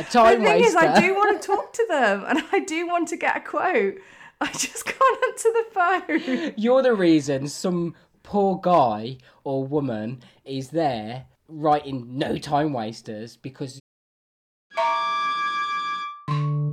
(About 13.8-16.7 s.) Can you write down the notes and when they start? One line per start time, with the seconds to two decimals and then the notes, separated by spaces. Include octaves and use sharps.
14.77 E5 A#5 C#6 D6 G#6
16.28 D3 C6 C#6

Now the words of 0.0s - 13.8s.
A time the thing waster. is, I do want to talk to them and I do want to get a quote. I just can't answer the phone. You're the reason some poor guy or woman is there writing no time wasters because